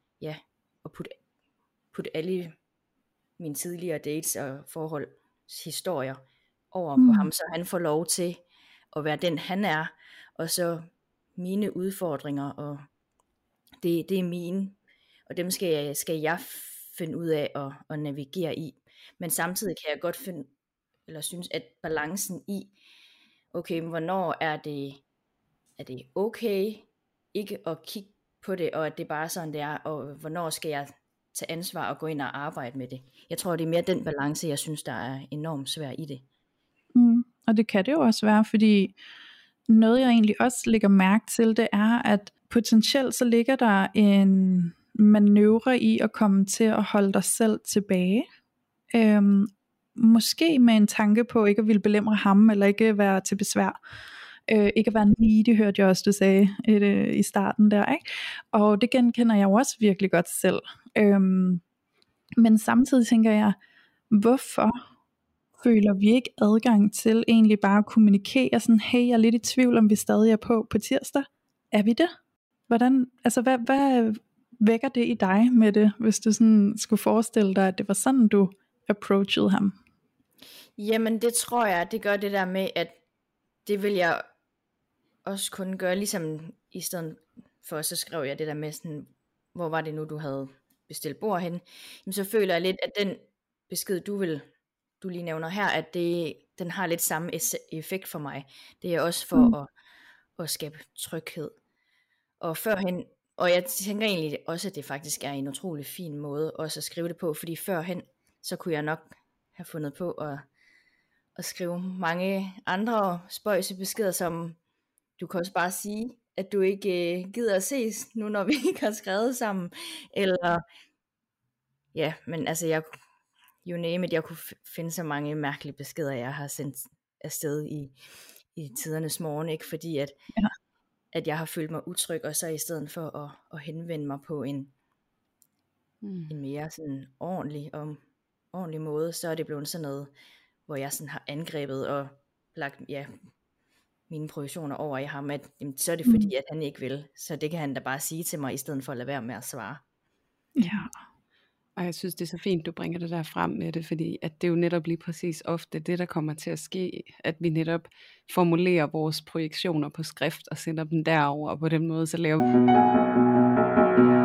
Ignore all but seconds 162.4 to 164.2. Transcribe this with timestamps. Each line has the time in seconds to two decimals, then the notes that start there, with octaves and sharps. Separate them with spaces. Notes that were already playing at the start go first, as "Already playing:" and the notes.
Already playing: B2 F#5
162.54 B2
162.68 F#5
162.74 B1 G#5
162.94 B1
163.16 B2
163.35 B2
163.56 B1
163.77 B1
163.97 B2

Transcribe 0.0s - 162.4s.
ja, at putte, putte alle mine tidligere dates og forhold historier over mm. på ham, så han får lov til at være den han er, og så mine udfordringer, og det, det er mine og dem skal jeg, skal jeg finde ud af at, at navigere i. Men samtidig kan jeg godt finde, eller synes, at balancen i, okay, hvornår er det, er det okay ikke at kigge på det, og at det bare er sådan, det er, og hvornår skal jeg tage ansvar og gå ind og arbejde med det. Jeg tror, det er mere den balance, jeg synes, der er enormt svær i det. Mm, og det kan det jo også være, fordi noget jeg egentlig også lægger mærke til, det er, at potentielt så ligger der en manøvre i at komme til at holde dig selv tilbage. Øhm, måske med en tanke på ikke at ville belemre ham, eller ikke være til besvær. Øh, ikke at være needy, hørte jeg også, du sagde et, øh, i starten der. Ikke? Og det genkender jeg jo også virkelig godt selv. Øhm, men samtidig tænker jeg, hvorfor føler vi ikke adgang til egentlig bare at kommunikere sådan, hey, jeg er lidt i tvivl, om vi stadig er på på tirsdag. Er vi det? Hvordan, altså hvad, hvad, vækker det i dig med det, hvis du sådan skulle forestille dig, at det var sådan, du approachede ham? Jamen det tror jeg, det gør det der med, at det vil jeg også kunne gøre, ligesom i stedet for, så skrev jeg det der med sådan, hvor var det nu, du havde bestilt bord hen, jamen så føler jeg lidt, at den besked, du vil, du lige nævner her, at det, den har lidt samme effekt for mig. Det er også for mm. at, at skabe tryghed. Og førhen, og jeg tænker egentlig også, at det faktisk er en utrolig fin måde også at skrive det på, fordi førhen, så kunne jeg nok have fundet på at, at skrive mange andre spøjse beskeder, som du kan også bare sige, at du ikke øh, gider at ses, nu når vi ikke har skrevet sammen, eller ja, men altså jeg, you name it, jeg kunne finde så mange mærkelige beskeder, jeg har sendt afsted i, i tidernes morgen, ikke? fordi at, ja. at jeg har følt mig utryg, og så i stedet for at, at henvende mig på en, mm. en mere sådan ordentlig, og, ordentlig måde, så er det blevet sådan noget, hvor jeg sådan har angrebet og lagt ja, mine projektioner over i ham, at jamen, så er det fordi, mm. at han ikke vil. Så det kan han da bare sige til mig, i stedet for at lade være med at svare. Ja. Og jeg synes, det er så fint, du bringer det der frem med det, fordi at det er jo netop lige præcis ofte det, der kommer til at ske, at vi netop formulerer vores projektioner på skrift og sender dem derover, og på den måde så laver